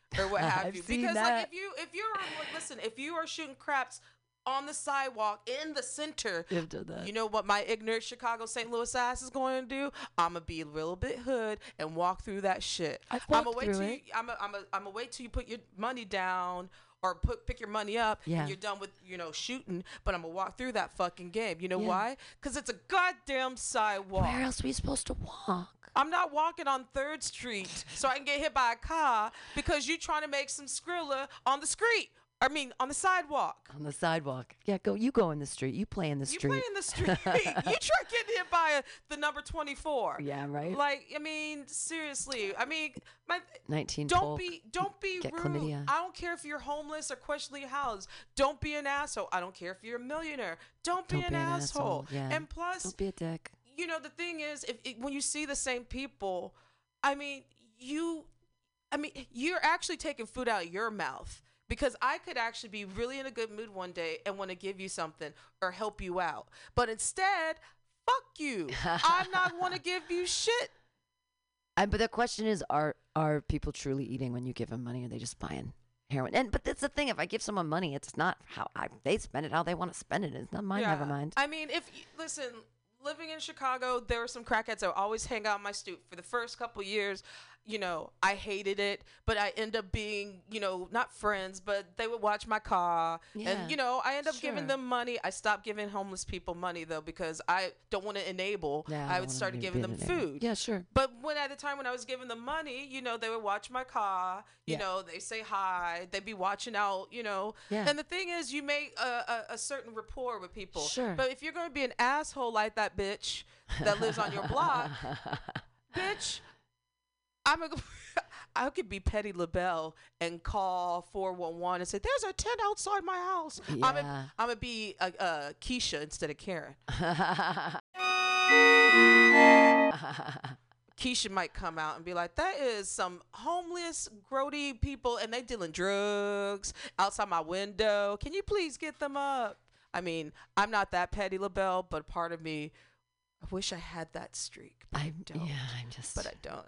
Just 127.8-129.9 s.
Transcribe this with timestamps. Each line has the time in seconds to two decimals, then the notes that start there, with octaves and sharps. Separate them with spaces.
127.97 F#4 D#6
128.49 C#4 A#4 B6
128.92 A#3 F4
129.32 A#3 C#4 D#5 A5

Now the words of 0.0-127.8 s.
or what have you because that. like if you if you're like, listen if you are shooting craps on the sidewalk in the center. I've done that. You know what my ignorant Chicago St. Louis ass is going to do? I'm gonna be a little bit hood and walk through that shit. I'm walked wait till it. you, I'm a, I'm a, I'm a wait till you put your money down or put pick your money up Yeah. and you're done with you know shooting. But I'm gonna walk through that fucking game. You know Yeah. why? Because it's a goddamn sidewalk. where else are we supposed to walk? I'm not walking on Third Street so I can get hit by a car because you trying to make some skrilla on the street. I mean, on the sidewalk. On the sidewalk. Yeah, go. You go in the street. You play in the street. You play in the street. you try getting hit by a, the number 24. Yeah, right. Like, I mean, seriously. I mean, my 19 don't be don't be rude. chlamydia. I don't care if you're homeless or questionably housed. Don't be an asshole. I don't care if you're a millionaire. Don't be, Don't an, be an asshole. asshole. Yeah. And plus, Don't be a dick. you know the thing is if it, when you see the same people i mean you i mean you're actually taking food out of your mouth because i could actually be really in a good mood one day and want to give you something or help you out but instead fuck you i'm not want to give you shit And but the question is, are are people truly eating when you give them money, or are they just buying heroin? And but that's the thing. If I give someone money, it's not how I, they spend it how they want to spend it. It's not mine. Never mind. I mean, if listen, living in Chicago, there were some crackheads that would always hang out in my stoop for the first couple years. You know, I hated it, but I end up being, you know, not friends, but they would watch my car, Yeah, and you know, I end up sure. giving them money. I stopped giving homeless people money though because I don't want to enable. Yeah, I I would start giving them food. Yeah, sure. But when at the time when I was giving them money, you know, they would watch my car. You Yeah. know, they say hi. They'd be watching out. You know, Yeah. and the thing is, you make a, a, a certain rapport with people. Sure. But if you're going to be an asshole like that bitch that lives on your block, bitch, I'm a. I could be Petty LaBelle and call 411 and say, "There's a tent outside my house." I'm Yeah. I'm gonna be a, uh, Keisha instead of Karen.